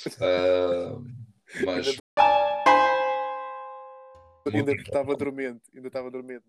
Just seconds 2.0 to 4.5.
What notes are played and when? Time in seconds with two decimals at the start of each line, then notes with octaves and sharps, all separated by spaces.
2.17 D5 G#5 A5
2.66 C5 G#5 B5